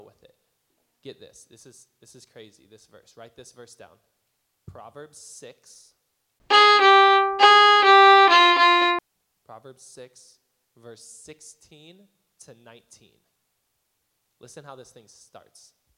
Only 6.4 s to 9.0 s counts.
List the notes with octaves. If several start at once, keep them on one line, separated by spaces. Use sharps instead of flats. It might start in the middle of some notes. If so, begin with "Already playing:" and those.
G#4
G4
G#4
G4
F4
F4